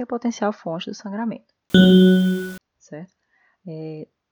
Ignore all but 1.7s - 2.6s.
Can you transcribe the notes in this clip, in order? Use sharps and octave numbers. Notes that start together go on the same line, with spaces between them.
F#3